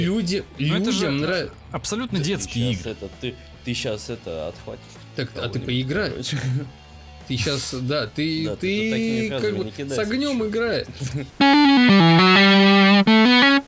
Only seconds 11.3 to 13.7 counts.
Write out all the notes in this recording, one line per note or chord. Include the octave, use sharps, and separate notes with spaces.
C#4
D4
C#4
B3
G3
E3
F#3
G3
A3
B3
C#4